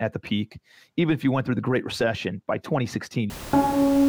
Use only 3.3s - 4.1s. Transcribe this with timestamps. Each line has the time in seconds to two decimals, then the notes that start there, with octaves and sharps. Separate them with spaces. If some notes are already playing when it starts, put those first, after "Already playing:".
3.53 C#4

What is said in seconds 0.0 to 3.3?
at the peak, even if you went through the Great Recession by 2016,